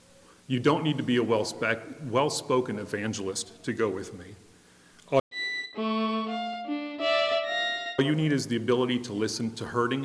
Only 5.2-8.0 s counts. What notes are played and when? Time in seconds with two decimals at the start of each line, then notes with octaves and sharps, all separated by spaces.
5.34 B6
5.76 A3 C#6
6.29 F5
6.67 D4
7.00 D5 E5
7.45 F5 A#6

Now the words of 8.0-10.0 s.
you need is the ability to listen to hurting